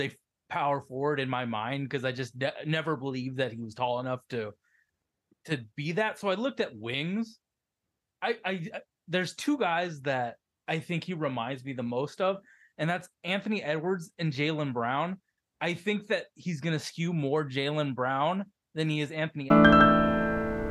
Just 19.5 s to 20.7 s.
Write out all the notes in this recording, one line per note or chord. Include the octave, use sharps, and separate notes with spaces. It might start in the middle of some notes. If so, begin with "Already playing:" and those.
Already playing: E3 A3 D4 E6
G6
E6
G6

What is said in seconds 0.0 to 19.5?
a power forward in my mind because I just ne- never believed that he was tall enough to to be that. So I looked at wings. I, I there's two guys that I think he reminds me the most of, and that's Anthony Edwards and Jaylen Brown. I think that he's going to skew more Jaylen Brown than he is Anthony